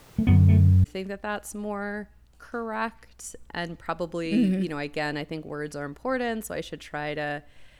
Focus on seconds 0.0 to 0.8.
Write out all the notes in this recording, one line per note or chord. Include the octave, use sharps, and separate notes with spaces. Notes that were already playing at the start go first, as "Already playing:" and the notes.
A3
F#2 D3 B3
A3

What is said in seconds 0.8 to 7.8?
think that that's more correct and probably mm-hmm. you know again i think words are important so i should try to